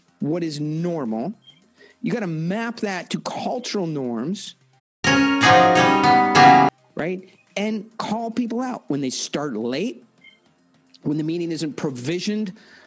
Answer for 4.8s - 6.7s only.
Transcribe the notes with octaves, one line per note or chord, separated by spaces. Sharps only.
C#4 A#4
F3 F#3 D#4 G#4 D5 A#5
G3 C#4 D#4
B3
C#3 E3 F#3 G3 A#3 B3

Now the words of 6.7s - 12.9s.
right? And call people out when they start late, when the meeting isn't provisioned